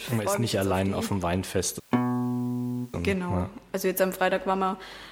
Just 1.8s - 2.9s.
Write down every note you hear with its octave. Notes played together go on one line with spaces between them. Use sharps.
B2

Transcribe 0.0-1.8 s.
Man ist nicht allein auf, auf, dem Weinfest.